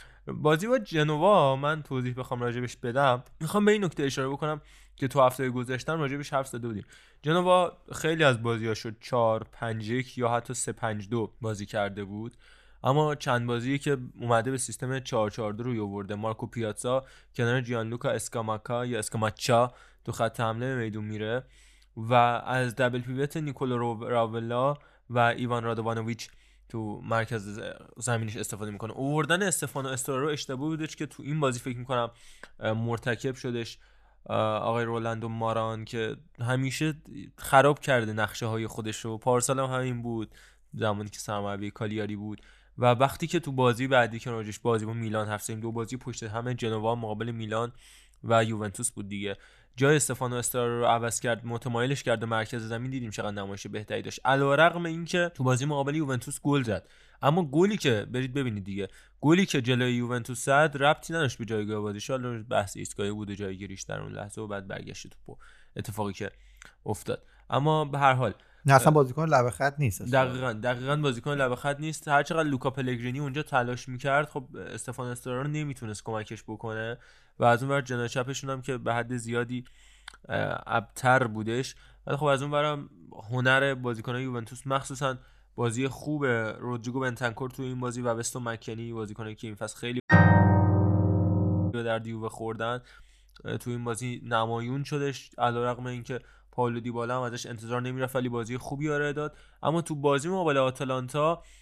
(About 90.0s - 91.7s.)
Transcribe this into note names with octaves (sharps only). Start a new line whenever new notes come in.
D#1 G2 F3 D#4 G6 A#6